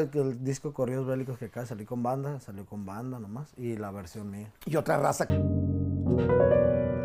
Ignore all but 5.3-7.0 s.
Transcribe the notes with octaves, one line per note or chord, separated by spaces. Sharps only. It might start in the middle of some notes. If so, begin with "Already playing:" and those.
Already playing: F#1 F#2 D3 G3 A#3 D#5
E2 B2 F#3
A#4
B4
C#5
D5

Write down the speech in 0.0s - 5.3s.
el, el disco Corridos Bélicos que acá salí con banda, salió con banda nomás, y la versión mía. Y otra raza